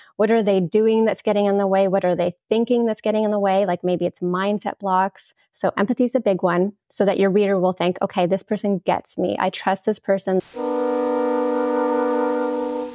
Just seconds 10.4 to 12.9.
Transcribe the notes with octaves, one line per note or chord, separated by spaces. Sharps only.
B3 D4 A#4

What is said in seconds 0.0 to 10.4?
What are they doing that's getting in the way? What are they thinking that's getting in the way? Like maybe it's mindset blocks. So empathy is a big one so that your reader will think, okay, this person gets me. I trust this person.